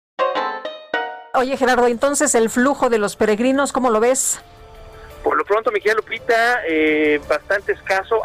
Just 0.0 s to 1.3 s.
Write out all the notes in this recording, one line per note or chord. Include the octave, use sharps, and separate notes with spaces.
F#4 C5 C#5 D#5
G#3 B3 C4 A4
D#5
A#4 D#5 F5 F#5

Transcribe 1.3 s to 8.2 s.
Oye, Gerardo, entonces el flujo de los peregrinos, ¿cómo lo ves? Por lo pronto, mi querida Lupita, eh, bastante escaso.